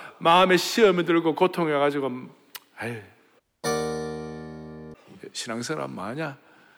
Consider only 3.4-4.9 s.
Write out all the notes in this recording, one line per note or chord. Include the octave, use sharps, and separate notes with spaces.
D#2 A#4 D5 F#5 D6